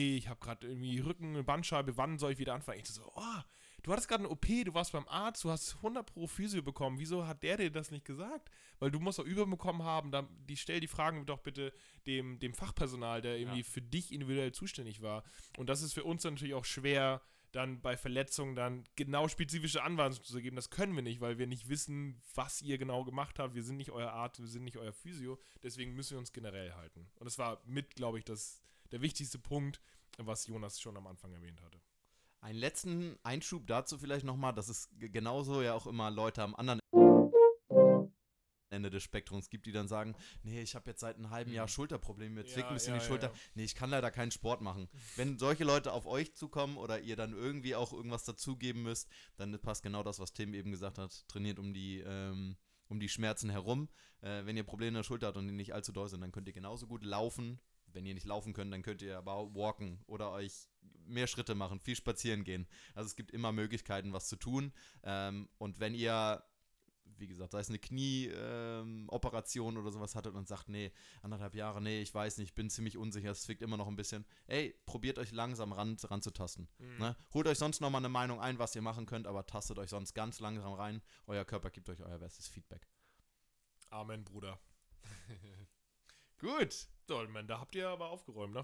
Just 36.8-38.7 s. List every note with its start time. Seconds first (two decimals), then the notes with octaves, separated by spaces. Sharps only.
36.95 A2 F3 A#3 D4 F4
37.34 A#4
37.71 C3 D#3 G3 C5